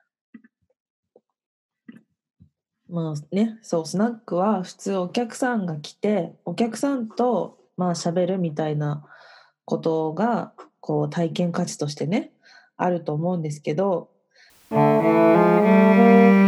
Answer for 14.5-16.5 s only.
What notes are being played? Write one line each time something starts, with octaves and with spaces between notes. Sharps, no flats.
D3 A3
E3 A3
F3 G#3
G3 A3
A#3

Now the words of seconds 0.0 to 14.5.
まあね、そう、スナックは普通お客さんが来て、お客さんとまあ喋るみたいなことが、こう体験価値としてね、あると思うんですけど、